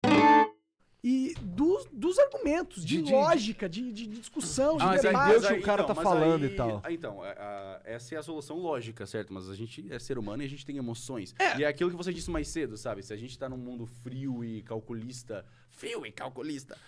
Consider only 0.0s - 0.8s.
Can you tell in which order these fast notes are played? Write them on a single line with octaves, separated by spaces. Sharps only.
B3 D#4 D4 A3 A4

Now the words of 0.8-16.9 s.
E dos, dos argumentos, de, De- de- lógica, de, de discussão, de Ah, mas aí debate. Deus que o cara tá mas falando e tal. ah, Então, a- a- essa é a solução lógica, certo? Mas a gente é ser humano e a gente tem emoções. É. E é aquilo que você disse mais cedo, sabe? Se a gente tá num mundo frio e calculista. Frio e calculista.